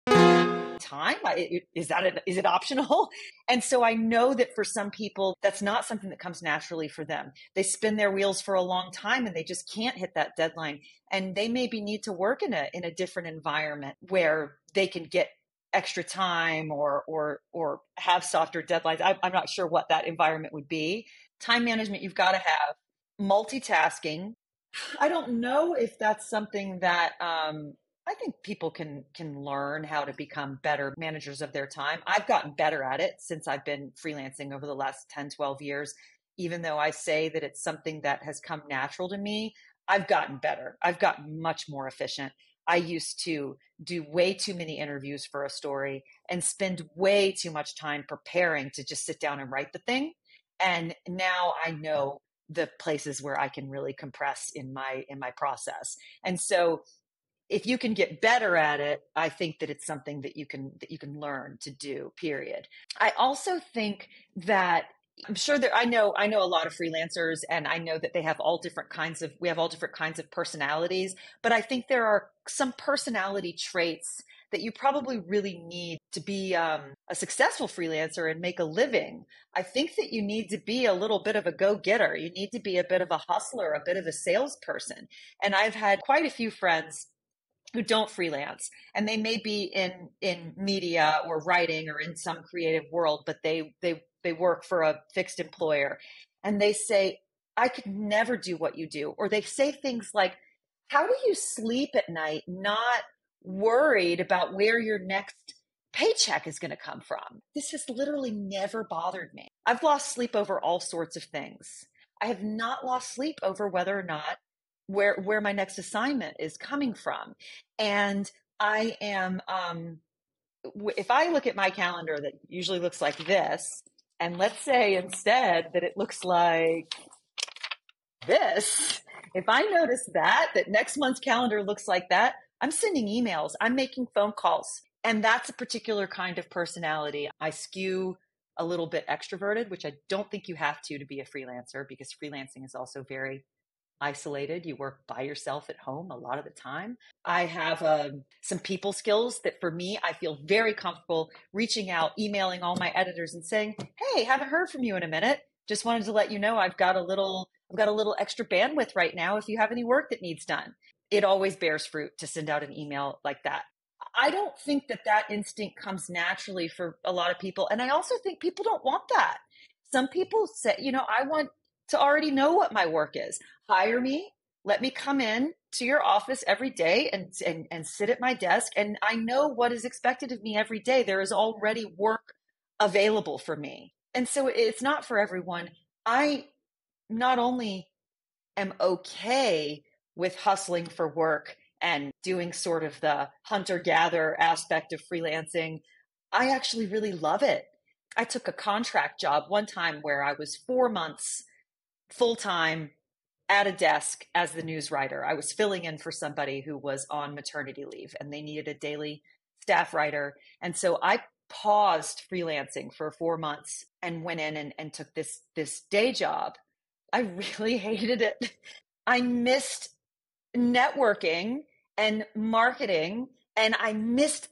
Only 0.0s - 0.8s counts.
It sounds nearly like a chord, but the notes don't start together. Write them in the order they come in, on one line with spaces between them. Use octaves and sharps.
B3 G#4 F3 F4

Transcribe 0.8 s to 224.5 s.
time? Is that a, is it optional?" And so I know that for some people, that's not something that comes naturally for them. They spin their wheels for a long time and they just can't hit that deadline, and they maybe need to work in a in a different environment where they can get extra time or or or have softer deadlines. I, I'm not sure what that environment would be time management you've got to have multitasking i don't know if that's something that um, I think people can can learn how to become better managers of their time. I've gotten better at it since I've been freelancing over the last 10, 12 years. Even though I say that it's something that has come natural to me, I've gotten better. I've gotten much more efficient. I used to do way too many interviews for a story and spend way too much time preparing to just sit down and write the thing. And now I know the places where I can really compress in my in my process. And so if you can get better at it, I think that it's something that you can that you can learn to do, period. I also think that I'm sure that I know I know a lot of freelancers and I know that they have all different kinds of we have all different kinds of personalities, but I think there are some personality traits that you probably really need to be um, a successful freelancer and make a living. I think that you need to be a little bit of a go getter. You need to be a bit of a hustler, a bit of a salesperson. And I've had quite a few friends who don't freelance and they may be in in media or writing or in some creative world but they they they work for a fixed employer and they say i could never do what you do or they say things like how do you sleep at night not worried about where your next paycheck is going to come from. This has literally never bothered me. I've lost sleep over all sorts of things. I have not lost sleep over whether or not where where my next assignment is coming from. And I am um if I look at my calendar that usually looks like this and let's say instead that it looks like this, if I notice that that next month's calendar looks like that, I'm sending emails, I'm making phone calls. And that's a particular kind of personality. I skew a little bit extroverted, which I don't think you have to to be a freelancer because freelancing is also very isolated. You work by yourself at home a lot of the time. I have um, some people skills that for me, I feel very comfortable reaching out, emailing all my editors and saying, Hey, haven't heard from you in a minute. Just wanted to let you know I've got a little, I've got a little extra bandwidth right now if you have any work that needs done it always bears fruit to send out an email like that. I don't think that that instinct comes naturally for a lot of people. And I also think people don't want that. Some people say, you know, I want to already know what my work is. Hire me, let me come in to your office every day and, and, and sit at my desk. And I know what is expected of me every day. There is already work available for me. And so it's not for everyone. I not only am okay with hustling for work and doing sort of the hunter gatherer aspect of freelancing, I actually really love it. I took a contract job one time where I was four months full time at a desk as the news writer. I was filling in for somebody who was on maternity leave and they needed a daily staff writer. And so I paused freelancing for four months and went in and, and took this this day job. I really hated it. I missed networking and marketing and I missed